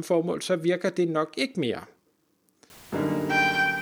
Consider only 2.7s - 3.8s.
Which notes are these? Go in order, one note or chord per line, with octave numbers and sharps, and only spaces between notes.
F#2 D3 G3 A#3 D#4
G5